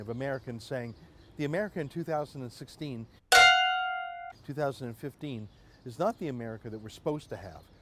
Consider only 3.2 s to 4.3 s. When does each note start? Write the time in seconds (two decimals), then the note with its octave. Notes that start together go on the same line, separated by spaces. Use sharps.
3.32 F5 F#5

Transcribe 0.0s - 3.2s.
of Americans saying the America in 2016,